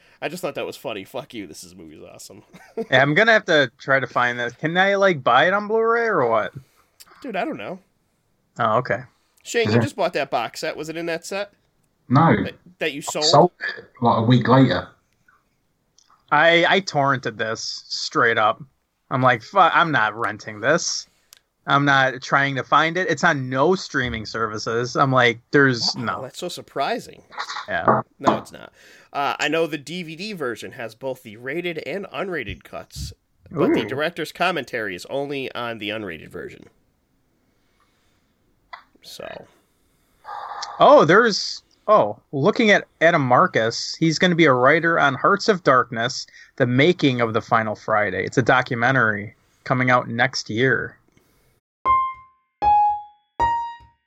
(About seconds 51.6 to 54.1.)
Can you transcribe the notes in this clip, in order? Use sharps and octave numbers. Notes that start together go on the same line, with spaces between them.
C6
G#5
A#5